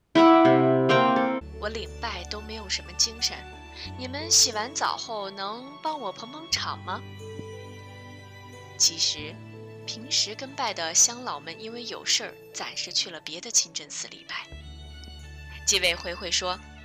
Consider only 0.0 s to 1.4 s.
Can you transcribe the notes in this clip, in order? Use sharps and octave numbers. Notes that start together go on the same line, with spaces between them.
E4 E5 F#5 D6
C3
A#3 C4 G5 A#5
A4